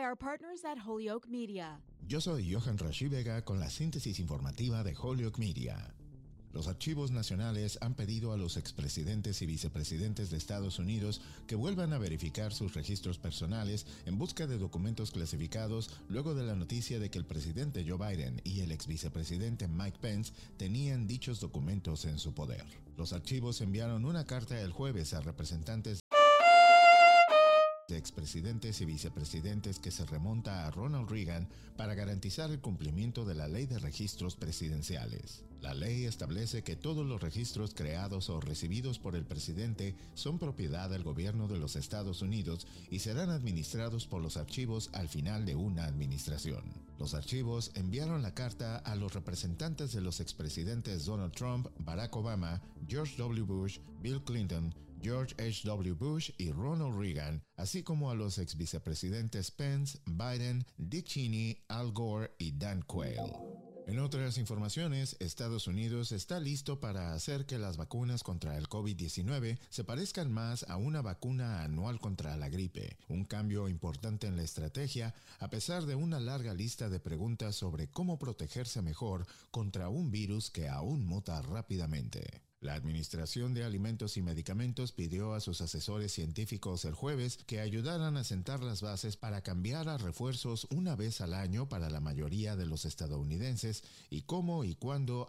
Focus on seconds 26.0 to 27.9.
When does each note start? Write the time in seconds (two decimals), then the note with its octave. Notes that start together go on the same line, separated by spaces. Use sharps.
26.13 D5
26.42 F5
27.30 D#5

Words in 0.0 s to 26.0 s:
our partners at Holyoke Media. Yo soy Johan Rashi Vega con la síntesis informativa de Holyoke Media. Los archivos nacionales han pedido a los expresidentes y vicepresidentes de Estados Unidos que vuelvan a verificar sus registros personales en busca de documentos clasificados luego de la noticia de que el presidente Joe Biden y el exvicepresidente Mike Pence tenían dichos documentos en su poder. Los archivos enviaron una carta el jueves a representantes